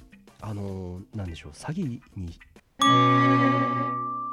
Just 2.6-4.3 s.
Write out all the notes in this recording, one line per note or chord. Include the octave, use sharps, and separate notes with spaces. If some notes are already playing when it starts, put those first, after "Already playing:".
B2 C#4 D6